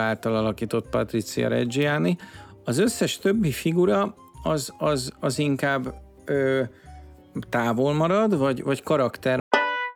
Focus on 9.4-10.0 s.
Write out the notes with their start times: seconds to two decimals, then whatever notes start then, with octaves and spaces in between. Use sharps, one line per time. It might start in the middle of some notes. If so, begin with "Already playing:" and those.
9.53 D4 B4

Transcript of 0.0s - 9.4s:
által alakított Patricia Reggiani. Az összes többi figura az, az, az inkább ö, távol marad, vagy, vagy karakter